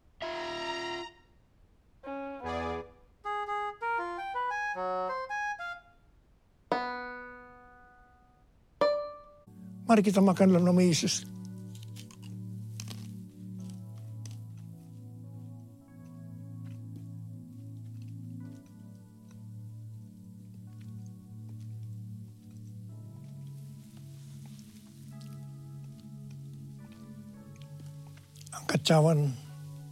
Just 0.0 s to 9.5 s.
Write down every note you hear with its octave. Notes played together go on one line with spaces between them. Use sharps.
F4 E5 A#5
C#4
E2 B3 G#4 D5
G#4
G#4
A#4
F4
G5
B4
G#5
F#3
C5
G#5
F5
B3
D5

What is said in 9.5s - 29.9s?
Mari kita makan dalam nama Yesus. Cawan